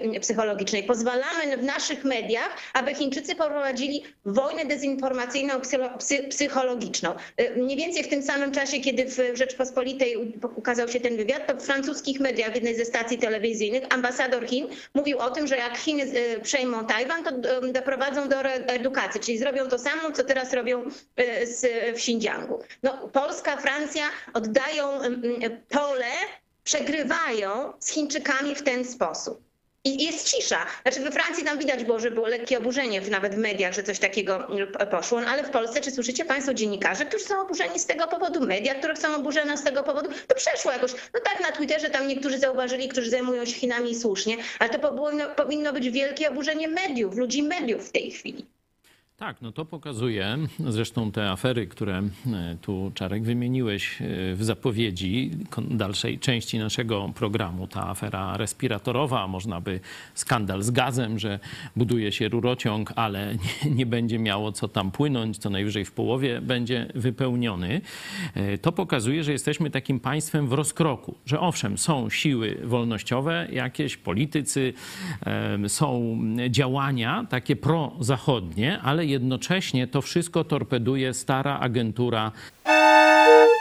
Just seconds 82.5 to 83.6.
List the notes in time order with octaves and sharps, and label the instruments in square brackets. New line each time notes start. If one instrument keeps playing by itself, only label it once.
[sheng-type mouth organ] D#4 F#5 [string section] A5
[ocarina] A#4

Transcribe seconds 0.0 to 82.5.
psychologicznej. Pozwalamy w naszych mediach, aby Chińczycy prowadzili wojnę dezinformacyjną, psychologiczną. Mniej więcej w tym samym czasie, kiedy w Rzeczpospolitej ukazał się ten wywiad, to w francuskich mediach, w jednej ze stacji telewizyjnych, ambasador Chin mówił o tym, że jak Chiny e, przejmą Tajwan, to e, doprowadzą do edukacji, czyli zrobią to samo, co teraz robią e, w Xinjiangu. No, Polska, Francja oddają pole, przegrywają z Chińczykami w ten sposób. I jest cisza. Znaczy we Francji tam widać było, że było lekkie oburzenie nawet w mediach, że coś takiego poszło, no ale w Polsce, czy słyszycie Państwo dziennikarze, którzy są oburzeni z tego powodu, media, które są oburzone z tego powodu, to przeszło jakoś. No tak, na Twitterze tam niektórzy zauważyli, którzy zajmują się Chinami słusznie, ale to powinno, powinno być wielkie oburzenie mediów, ludzi mediów w tej chwili. Tak, no to pokazuje, zresztą te afery, które e, tu Czarek wymieniłeś e, w zapowiedzi dalszej części naszego programu, ta afera respiratorowa, można by skandal z gazem, że buduje się rurociąg, ale nie, nie będzie miało co tam płynąć, co najwyżej w połowie będzie wypełniony. E, to pokazuje, że jesteśmy takim państwem w rozkroku, że owszem, są siły wolnościowe, jakieś politycy, są działania takie prozachodnie, ale jednocześnie to wszystko torpeduje stara agentura